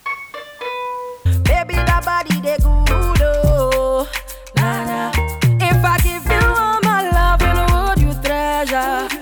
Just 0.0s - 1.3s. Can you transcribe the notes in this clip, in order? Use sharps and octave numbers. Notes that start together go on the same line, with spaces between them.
C#6
D5
B4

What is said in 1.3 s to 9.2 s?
baby. That body they good, oh, nah nah. If I give you all my love, and would you treasure?